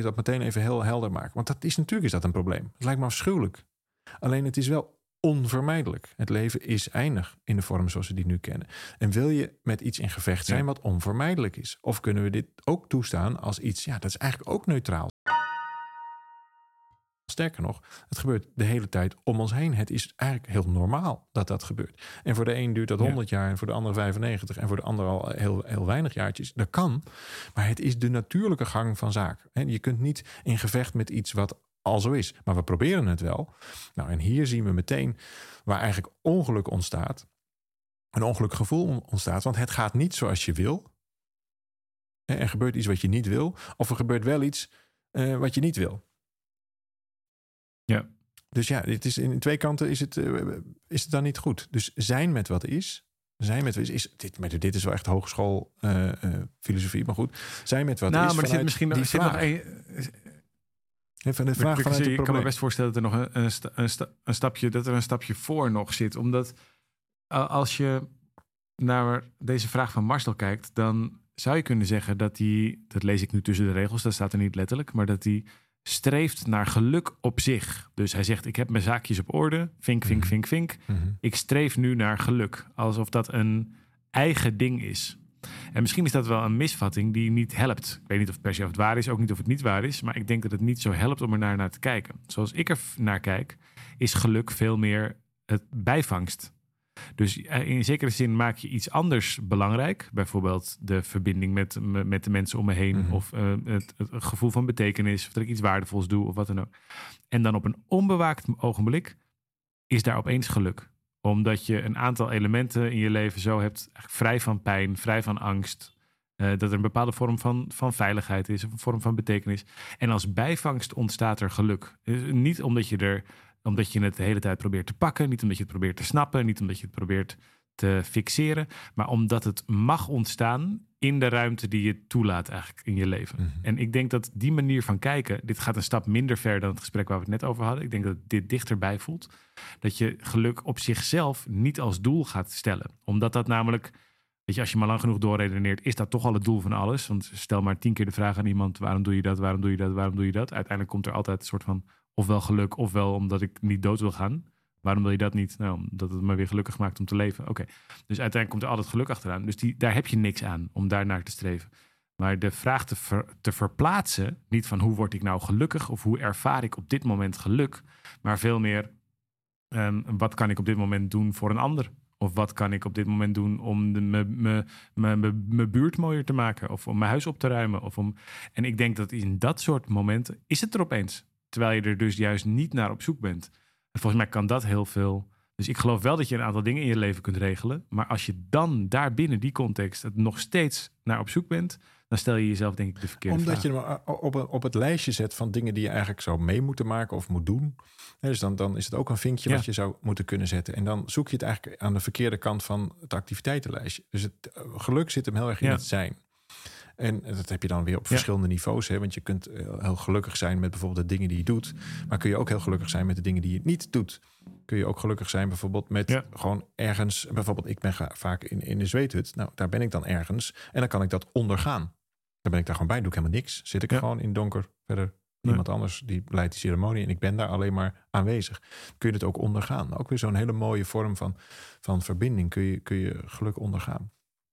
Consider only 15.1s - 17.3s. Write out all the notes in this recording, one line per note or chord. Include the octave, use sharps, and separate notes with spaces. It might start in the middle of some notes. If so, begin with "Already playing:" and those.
A#5 D#6 F#6 A6